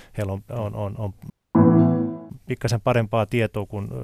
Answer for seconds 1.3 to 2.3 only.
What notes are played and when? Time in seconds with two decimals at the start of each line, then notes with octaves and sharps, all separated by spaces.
1.55 A2 E3 B3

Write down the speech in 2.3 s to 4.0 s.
pikkasen parempaa tietoa kuin